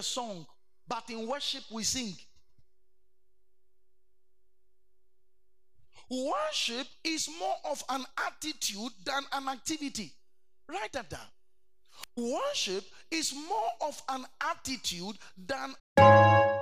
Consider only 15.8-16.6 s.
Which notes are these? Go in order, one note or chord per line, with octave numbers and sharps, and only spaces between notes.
G#2 E4 C#5 G#5 C6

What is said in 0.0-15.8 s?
song, but in worship we sing. Worship is more of an attitude than an activity. Write that down. Worship is more of an attitude than